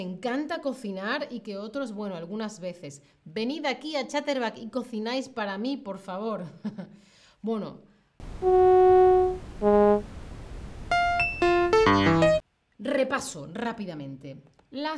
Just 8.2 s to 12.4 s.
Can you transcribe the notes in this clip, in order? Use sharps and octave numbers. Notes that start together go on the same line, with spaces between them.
F#4
G#3
F5
E7
F4
A4
G2
E3
D#5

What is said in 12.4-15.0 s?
repaso rápidamente. La